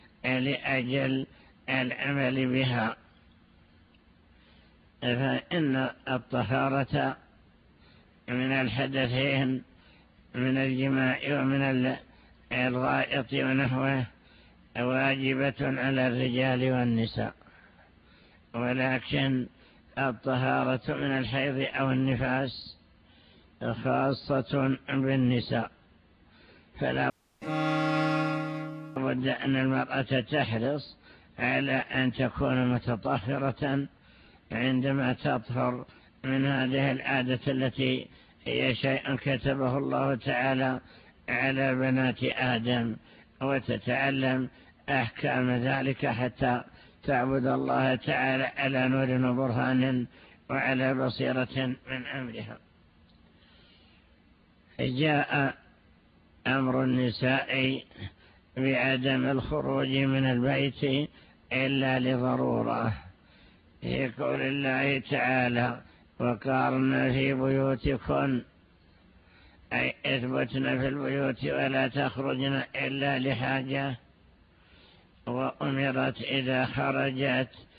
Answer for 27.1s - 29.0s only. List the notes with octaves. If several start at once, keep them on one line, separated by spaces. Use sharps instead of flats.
D#3 C#4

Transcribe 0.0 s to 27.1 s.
لأجل العمل بها. فإن الطهارة من الحدثين من الجماع ومن الغائط ونحوه واجبة على الرجال والنساء. ولكن الطهارة من الحيض أو النفاس خاصة بالنساء. فلا